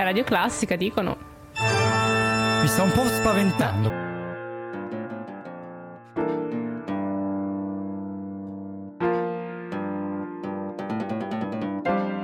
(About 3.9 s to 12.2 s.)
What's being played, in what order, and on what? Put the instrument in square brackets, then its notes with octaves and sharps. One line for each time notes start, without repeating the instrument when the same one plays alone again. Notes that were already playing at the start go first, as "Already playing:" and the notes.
Already playing: [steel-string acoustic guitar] F2 [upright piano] A#2 F4 C5
[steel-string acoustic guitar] G2
A2
A2
G2
F2
[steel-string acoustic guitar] G2 [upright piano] E3 A#3 D4 A4
[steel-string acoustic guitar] A#2
G2
[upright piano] F3 A#3 F4
[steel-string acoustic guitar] G2
G2
G2
A2
G2
A2
G2
A2
G2
A2
G2
[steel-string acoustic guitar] F2 [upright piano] G3 D4 G4 C5 F5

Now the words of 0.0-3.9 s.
radio classica, dicono. Mi sta un po' spaventando